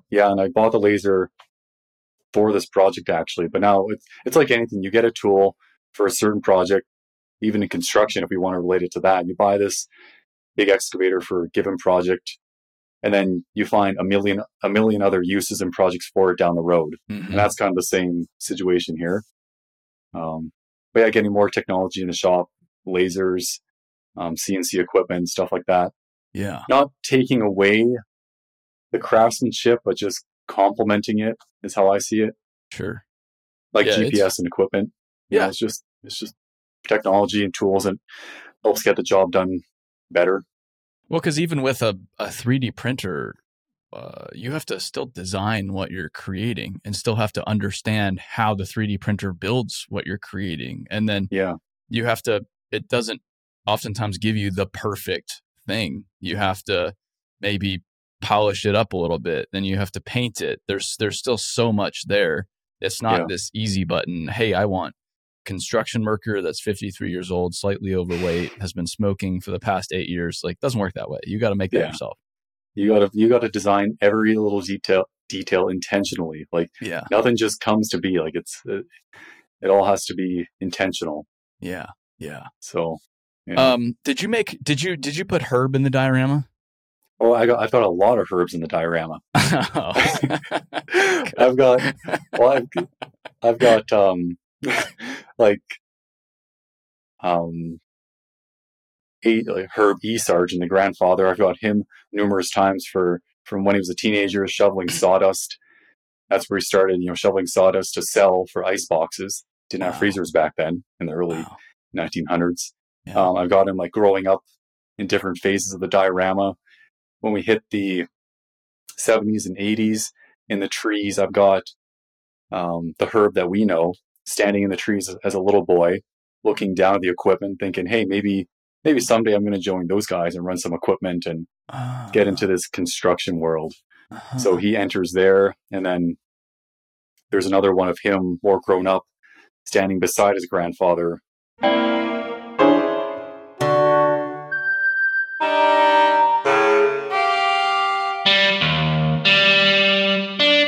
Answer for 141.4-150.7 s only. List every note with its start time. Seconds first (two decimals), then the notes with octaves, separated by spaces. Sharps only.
141.63 A#3 C4 E4 D5 F#5 G5
142.59 C#4 D4 E4 G#4 C5 C#5
143.61 D3 F#4
144.51 G6
145.40 G3 D4 D#4 A#5
146.45 A2 C#3 G#4
147.11 G4 F5
148.26 G3
148.61 D#2
149.25 G3
150.40 D4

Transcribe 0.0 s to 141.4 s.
Yeah. And I bought the laser for this project actually. But now it's it's like anything. You get a tool for a certain project, even in construction, if we want to relate it to that. You buy this big excavator for a given project, and then you find a million a million other uses and projects for it down the road. Mhm. And that's kind of the same situation here. Um, but yeah, getting more technology in the shop, lasers, um, CNC equipment, stuff like that. Yeah, Not taking away the craftsmanship, but just complementing it is how I see it. sure. Like Yeah, GPS and equipment. You know, Yeah. it's just it's just technology and tools and helps get the job done better. Well, because even with a, a 3D printer, uh, you have to still design what you're creating and still have to understand how the 3D printer builds what you're creating. And then Yeah. you have to, it doesn't oftentimes give you the perfect thing. You have to maybe polish it up a little bit. Then you have to paint it. There's, there's still so much there. It's not Yeah. this easy button. Hey, I want construction worker that's 53 years old, slightly overweight, has been smoking for the past eight years. Like, doesn't work that way. You got to make that Yeah. yourself. You gotta you gotta design every little detail detail intentionally. Like Yeah. nothing just comes to be. Like it's it, it all has to be intentional. Yeah. Yeah. So yeah. Um, did you make, did you, did you put herb in the diorama? Oh, I got I've got a lot of herbs in the diorama. Oh. I've got well, I've, I've got um like um eight like Herb E. Sargent, the grandfather. I've got him numerous times for from when he was a teenager shoveling sawdust. That's where he started, you know, shoveling sawdust to sell for ice boxes. Didn't have freezers back then in the early Wow. 1900s. Yeah. Um, I've got him like growing up in different phases of the diorama. When we hit the 70s and 80s in the trees, I've got um, the herb that we know standing in the trees as, a little boy, looking down at the equipment, thinking, "Hey, maybe maybe someday I'm going to join those guys and run some equipment and get into this construction world." Uh-huh. So he enters there, and then there's another one of him, more grown up, standing beside his grandfather,